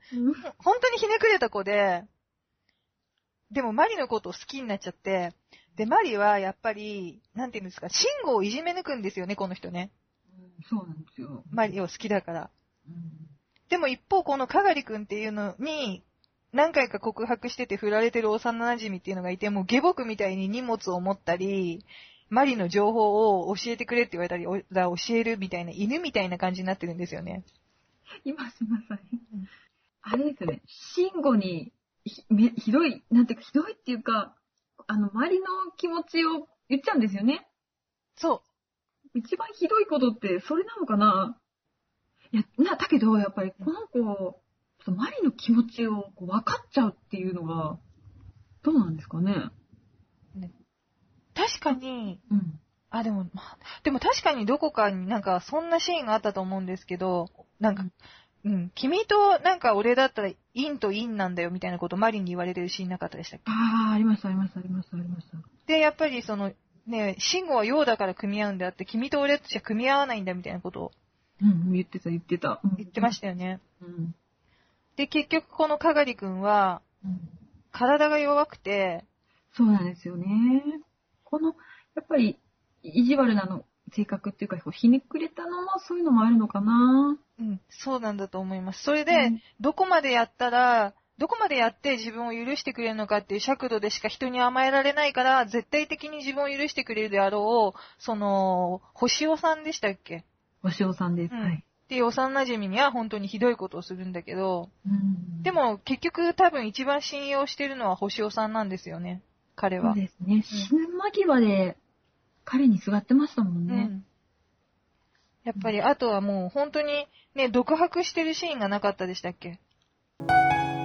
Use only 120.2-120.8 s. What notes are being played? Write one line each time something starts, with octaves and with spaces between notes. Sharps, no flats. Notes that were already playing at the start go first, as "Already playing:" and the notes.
Already playing: C#3 E3 C#4
F#5
G#5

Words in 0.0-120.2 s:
うん本当にひねくれた子で、でもマリのことを好きになっちゃって、で、マリはやっぱり、なんていうんですか、シンゴをいじめ抜くんですよね、この人ね。そうなんですよ。マリを好きだから。うんでも一方、このかがりくんっていうのに、何回か告白してて振られてる幼馴染っていうのがいて、もう下僕みたいに荷物を持ったり、マリの情報を教えてくれって言われたり、教えるみたいな、犬みたいな感じになってるんですよね。今すみません。あれですよね、慎吾にひめひどい、なんていうか、ひどいっていうか、あの、周りの気持ちを言っちゃうんですよね。そう。一番ひどいことって、それなのかな？いや、な、だけど、やっぱり、この子、ちょっとマリの気持ちをこう分かっちゃうっていうのが、どうなんですかね？確かに、うん。あ、でも、まあでも確かにどこかになんかそんなシーンがあったと思うんですけど、なんか、うん、君となんか俺だったら陰と陰なんだよみたいなことをマリンに言われてるシーンなかったでしたっけ？ああ、ありました、ありました、ありました、ありました。で、やっぱりその、ね、慎吾は陽だから組み合うんであって、君と俺とじゃ組み合わないんだみたいなことをうん、言ってた、言ってた。うん言ってましたよね。うん。で、結局このかがりくんは、うん体が弱くて、そうなんですよね。この、やっぱり、意地悪なの、性格っていうか、こうひねくれたのもそういうのもあるのかな。うん、そうなんだと思います。それで、うんどこまでやったら、どこまでやって自分を許してくれるのかっていう尺度でしか人に甘えられないから、絶対的に自分を許してくれるであろう、その、星尾さんでしたっけ？お塩さんです。うんはい。っていう幼馴染には本当にひどいことをするんだけど、うんで、も結局多分一番信用してるのは星尾さんなんですよね。彼そうは。ですね。死ぬ間際で、彼にすがってましたもんね。うん。やっぱり、あとはもう本当にね、独白してるシーンがなかったでしたっけ？